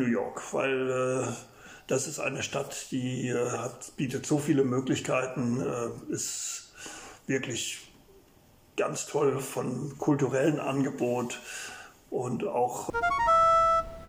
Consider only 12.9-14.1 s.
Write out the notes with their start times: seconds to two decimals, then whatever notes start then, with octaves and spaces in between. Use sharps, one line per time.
12.94 A#4
13.02 F5
13.10 C#6
13.19 A#5
13.27 E5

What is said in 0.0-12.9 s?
New York, weil äh, das ist eine Stadt, die äh, hat, bietet so viele Möglichkeiten, äh, ist wirklich ganz toll von kulturellen Angebot und auch